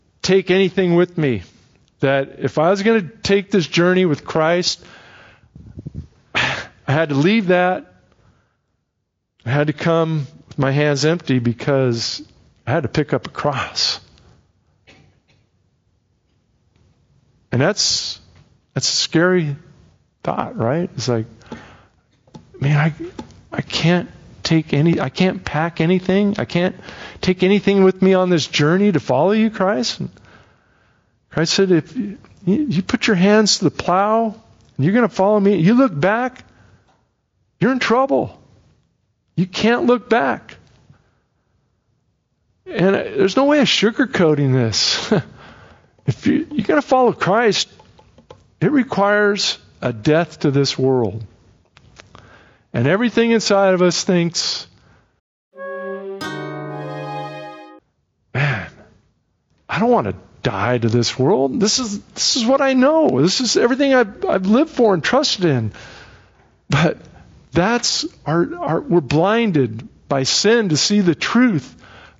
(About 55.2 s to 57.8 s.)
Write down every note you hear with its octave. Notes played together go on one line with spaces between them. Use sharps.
G3 C#5
D3 D#4 F#4
C5 D#5 G#5